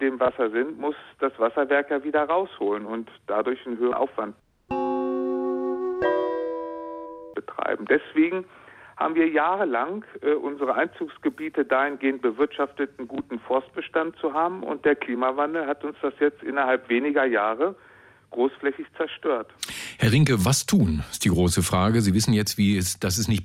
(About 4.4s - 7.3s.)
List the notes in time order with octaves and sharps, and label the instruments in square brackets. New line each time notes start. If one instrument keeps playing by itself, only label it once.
[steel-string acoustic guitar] C4 [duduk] F#4 [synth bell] G#5
[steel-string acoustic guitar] E4 [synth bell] B4 D5 B5